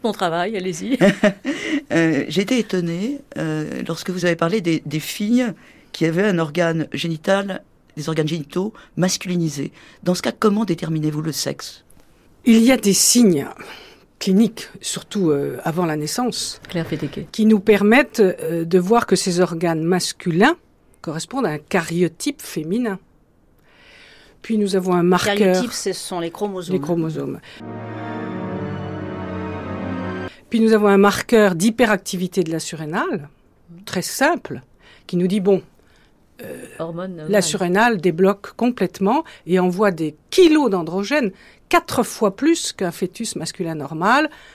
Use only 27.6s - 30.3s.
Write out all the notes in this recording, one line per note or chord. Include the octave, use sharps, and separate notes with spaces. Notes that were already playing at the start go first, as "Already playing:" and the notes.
Already playing: A2 F#3 A#3 D#4
A6
G2 D3 F#3
F#6
F#2 F#3 A3 D#4
D#6
G2 F#3 C4 D#4 D#6
G6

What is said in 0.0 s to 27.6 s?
mon travail, allez-y. euh, J'ai été étonnée euh, lorsque vous avez parlé des, des, filles qui avaient un organe génital, des organes génitaux masculinisés. Dans ce cas, comment déterminez-vous le sexe? Il y a des signes cliniques, surtout euh, avant la naissance, Claire qui nous permettent euh, de voir que ces organes masculins correspondent à un cariotype féminin. Puis nous avons un marqueur. Cariotype, ce sont les chromosomes. Les chromosomes.